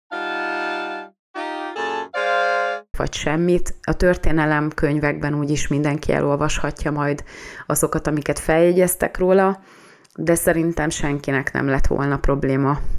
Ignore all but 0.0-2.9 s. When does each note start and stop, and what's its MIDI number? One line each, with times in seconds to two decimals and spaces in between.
0.12 1.03 55
0.12 1.03 63
0.12 1.03 65
0.12 1.03 77
0.12 1.03 78
0.12 1.03 81
1.35 1.70 63
1.35 1.70 65
1.35 1.70 67
1.75 2.01 42
1.75 2.01 46
1.75 2.01 68
1.75 2.01 69
1.75 2.01 81
2.14 2.74 56
2.14 2.74 72
2.14 2.74 74
2.14 2.74 77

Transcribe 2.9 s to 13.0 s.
vagy semmit. A történelem könyvekben úgyis mindenki elolvashatja majd azokat, amiket feljegyeztek róla, de szerintem senkinek nem lett volna probléma,